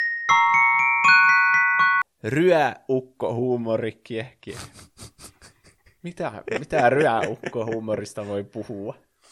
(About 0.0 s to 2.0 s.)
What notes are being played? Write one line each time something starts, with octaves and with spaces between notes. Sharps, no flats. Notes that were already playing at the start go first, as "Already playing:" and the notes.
Already playing: A#6
A#5 C#6 E6 C7
C#7
D7
C#6 F#6 D#7
B6
B6
C#6 F#6